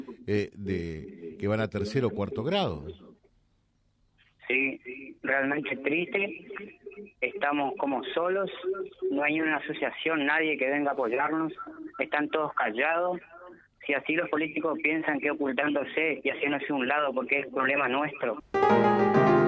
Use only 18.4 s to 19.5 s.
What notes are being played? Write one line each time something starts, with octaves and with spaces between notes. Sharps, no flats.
G4
G#4
A#2 G#3 A#4
G#4
G4
C3 D#3 G#3 G4
F4